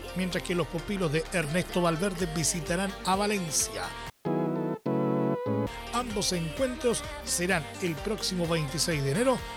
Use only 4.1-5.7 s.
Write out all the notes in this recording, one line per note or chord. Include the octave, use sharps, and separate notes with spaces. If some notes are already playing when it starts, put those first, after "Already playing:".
D#3 F#3 B3 E4 G#4
A4
C#3 F#3 A3 E4 B4
A2 G#3 C#4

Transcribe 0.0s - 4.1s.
mientras que los pupilos de Ernesto Valverde visitarán a Valencia.